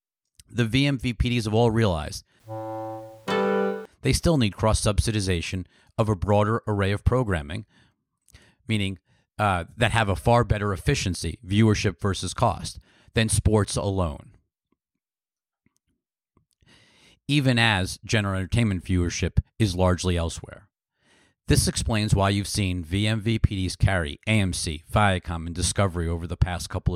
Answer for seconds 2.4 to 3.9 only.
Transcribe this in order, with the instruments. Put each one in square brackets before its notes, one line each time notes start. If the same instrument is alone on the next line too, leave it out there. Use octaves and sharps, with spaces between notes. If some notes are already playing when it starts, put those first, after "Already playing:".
[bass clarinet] A2
[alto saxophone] G3 [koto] F#4 A4 [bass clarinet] B4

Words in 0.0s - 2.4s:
the VMVPDs have all realized